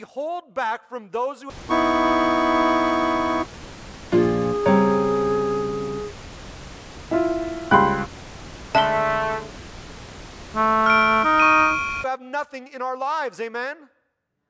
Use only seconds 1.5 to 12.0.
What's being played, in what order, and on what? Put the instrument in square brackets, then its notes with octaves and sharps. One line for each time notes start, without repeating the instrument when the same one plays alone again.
[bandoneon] B3 D#4 E4 C#6
[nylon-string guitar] A#2 F3 D4 [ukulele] F4 [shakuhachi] G#4
[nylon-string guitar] C#3 G3 C4 [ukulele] C#5 A#5
[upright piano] E4 F4
[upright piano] C#2 G3 F#6 [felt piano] G5 B5 C6
[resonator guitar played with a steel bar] D3 G#3 E5 [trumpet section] A3 [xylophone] A5 G7
[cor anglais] A3
[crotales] F6 D7
[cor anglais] D#4
[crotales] C#6 D#7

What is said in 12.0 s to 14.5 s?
have nothing in our lives. Amen?